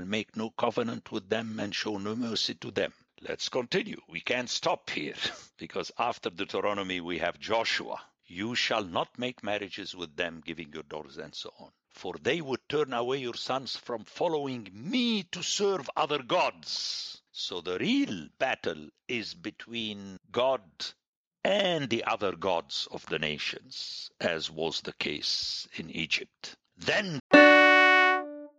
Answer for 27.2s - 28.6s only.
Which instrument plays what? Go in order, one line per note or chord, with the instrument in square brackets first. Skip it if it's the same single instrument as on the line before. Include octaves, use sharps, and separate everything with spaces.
[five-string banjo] D4 [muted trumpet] F#4